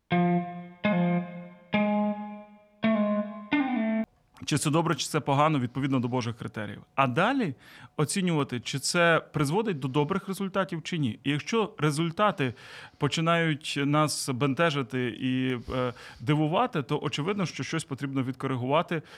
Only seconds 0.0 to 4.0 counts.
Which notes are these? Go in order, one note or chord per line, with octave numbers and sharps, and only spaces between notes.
F3
G#3
F3
G#3
A3
G#3
D4
C4
B3
A3